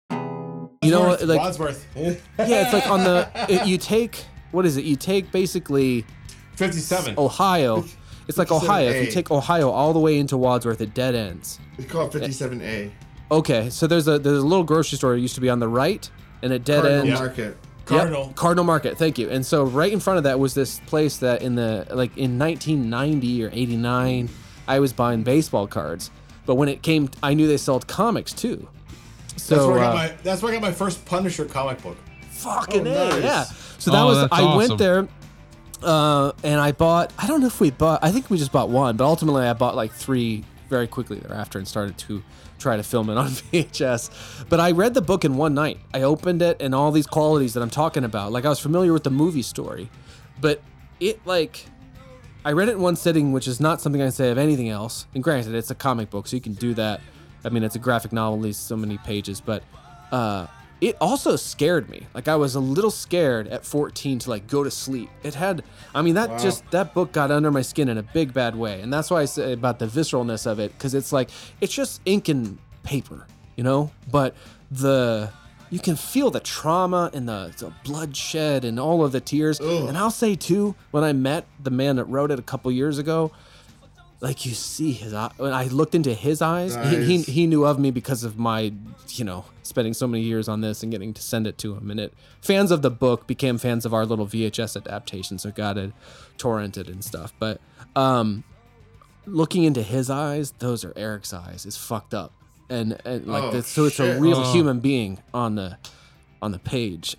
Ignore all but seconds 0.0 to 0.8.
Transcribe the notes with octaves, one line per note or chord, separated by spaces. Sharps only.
E2 C3 B3 G#4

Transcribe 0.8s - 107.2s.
You know Wadsworth, what, like- Wadsworth. Yeah, it's like on the. It, you take what is it? You take basically 57. Ohio. It's like Ohio. If you take Ohio all the way into Wadsworth, it dead ends. We call it 57A. Okay, so there's a there's a little grocery store. It used to be on the right, and it dead Cardinal ends. Market. Cardinal. Yep, Cardinal Market. Thank you. And so right in front of that was this place that in the like in 1990 or 89, I was buying baseball cards. But when it came, I knew they sold comics too. So That's where, I got uh, my, that's where I got my first Punisher comic book. fucking Oh, nice. yeah. So that Oh, was I awesome. went there, uh, and I bought. I don't know if we bought. I think we just bought one, but ultimately I bought like three very quickly thereafter and started to try to film it on VHS. But I read the book in one night. I opened it and all these qualities that I'm talking about. Like I was familiar with the movie story, but it like. I read it in one sitting, which is not something I say of anything else. And granted, it's a comic book, so you can do that. I mean, it's a graphic novel, at least so many pages, but uh, it also scared me. Like I was a little scared at 14 to like go to sleep. It had, I mean, that just that book got under my skin in a big bad way, and that's why I say about the visceralness of it, because it's like it's just ink and paper, you know. But the you can feel the trauma and the, the bloodshed and all of the tears. And I'll say too, when I met the man that wrote it a couple years ago, like you see his eye when I looked into his eyes, he, he he knew of me because of my, you know, spending so many years on this and getting to send it to him. And it fans of the book became fans of our little VHS adaptation, so got it torrented and stuff. But um looking into his eyes, those are Eric's eyes, is fucked up. And and like Oh, this, so it's a real Oh. human being on the on the page.